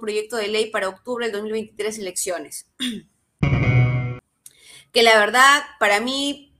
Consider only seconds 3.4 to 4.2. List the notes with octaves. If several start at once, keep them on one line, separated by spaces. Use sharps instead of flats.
C#3
A#2
B2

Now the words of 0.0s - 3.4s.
proyecto de ley para octubre del 2023 elecciones.